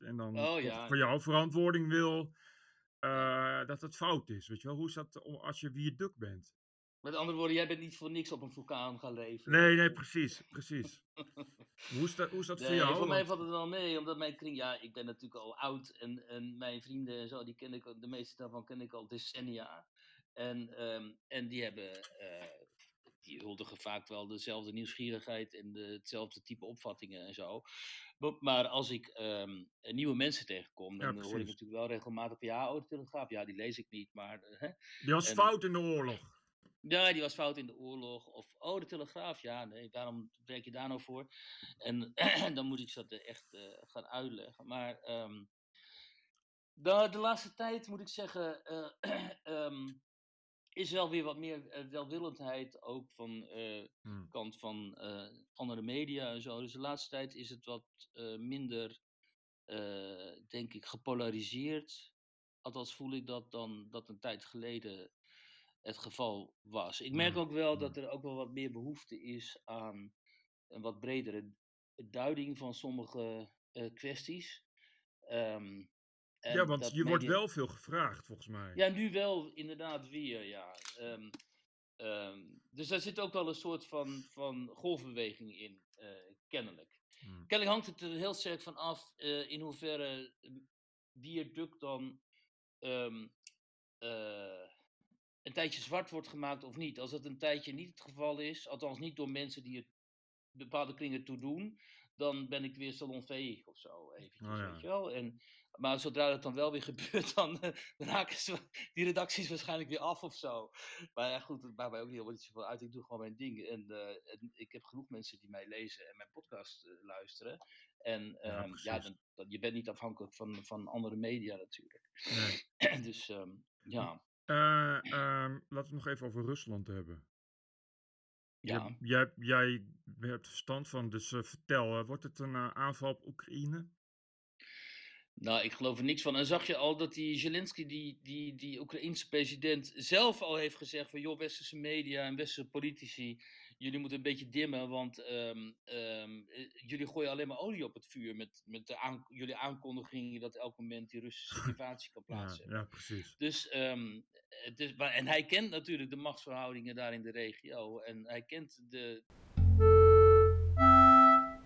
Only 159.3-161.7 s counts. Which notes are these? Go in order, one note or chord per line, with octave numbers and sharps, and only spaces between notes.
F1
A4
C4 E5